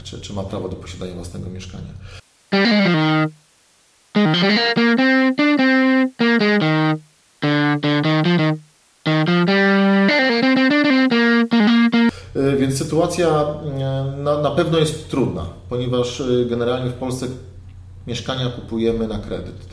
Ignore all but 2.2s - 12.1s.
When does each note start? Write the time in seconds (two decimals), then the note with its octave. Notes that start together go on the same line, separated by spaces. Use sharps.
2.53 G3
2.65 A#3
2.71 G#3
2.79 G3
2.86 F3
2.94 D#3
4.16 G#3
4.25 D#3
4.34 F3
4.42 G3
4.49 G#3
4.56 A#3
4.77 A#3
4.98 C4
5.39 D4
5.59 C4
6.20 A#3
6.40 G#3
6.61 D#3
7.43 D3
7.84 D3
8.05 D#3
8.25 F3
8.39 D#3
9.07 D#3
9.28 F3
9.48 G3
10.08 D4
10.19 C4
10.29 A#3
10.43 C4
10.56 C4
10.71 D4
10.84 D4
10.90 C4
11.11 A#3
11.53 A#3
11.60 G#3
11.67 A#3
11.93 A#3